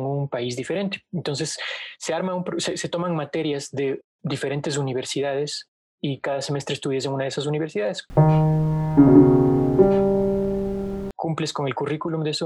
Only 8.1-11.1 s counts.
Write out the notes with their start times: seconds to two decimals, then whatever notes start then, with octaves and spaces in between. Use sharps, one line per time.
8.17 D#3
8.97 C#3
9.06 B2
9.15 C#3
9.79 G3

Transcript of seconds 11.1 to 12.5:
cumples con el currículum de esa